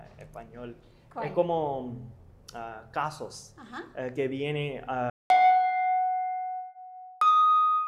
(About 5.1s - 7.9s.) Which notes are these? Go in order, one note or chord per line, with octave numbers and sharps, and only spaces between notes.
F#5
D#6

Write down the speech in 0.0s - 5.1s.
español? Es como casos que vienen